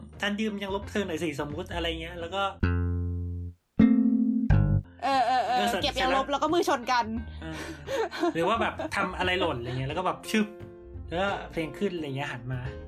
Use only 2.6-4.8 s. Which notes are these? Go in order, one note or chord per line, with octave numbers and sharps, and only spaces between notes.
F2
A3 A#3 C4
G1 G#2